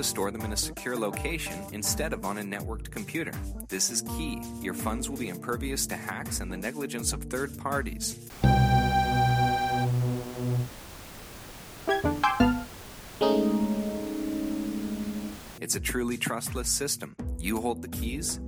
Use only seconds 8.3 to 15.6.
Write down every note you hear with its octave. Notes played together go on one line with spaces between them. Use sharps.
C2 B2 G5
E4 G4 G#6
E2 D3 D4
G5 G#5 C6 D6 E6 G6
G#1 B3 F5 A5 F6
G#3 A3 C#4 D#4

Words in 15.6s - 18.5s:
It's a truly trustless system. You hold the keys,